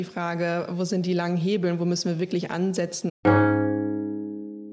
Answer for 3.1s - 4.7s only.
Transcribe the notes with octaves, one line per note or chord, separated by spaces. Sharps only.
G#2 C#4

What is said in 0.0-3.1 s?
die Frage, wo sind die langen Hebeln, wo müssen wir wirklich ansetzen,